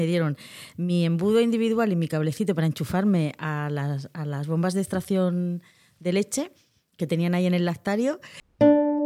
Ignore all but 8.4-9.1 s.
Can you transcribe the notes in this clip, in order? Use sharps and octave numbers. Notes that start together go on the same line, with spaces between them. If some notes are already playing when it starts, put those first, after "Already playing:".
D4